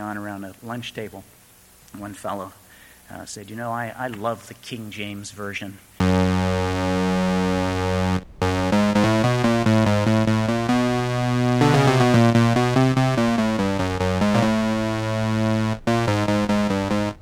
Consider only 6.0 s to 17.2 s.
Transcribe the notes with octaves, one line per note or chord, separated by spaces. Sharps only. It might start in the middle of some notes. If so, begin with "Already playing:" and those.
Already playing: F#2
F#2
G#2
G#2
A2
B2
A#2
A2
G#2
A2
A2
A#2
B2
D3
C#3
C3
B2
A#2
A#2
B2
C3
C3
A#2
A2
G2
F#2
F#2
G#2
A#2
A2
A#2
G#2
G#2
G#2
G2
G#2